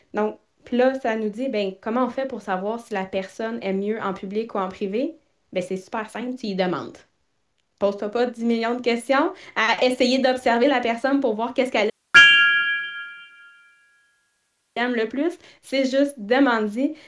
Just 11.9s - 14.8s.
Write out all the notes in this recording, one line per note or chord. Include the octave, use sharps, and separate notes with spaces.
F6 G#6 D7 F7 G7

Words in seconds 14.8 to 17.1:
aime le plus. C'est juste demander.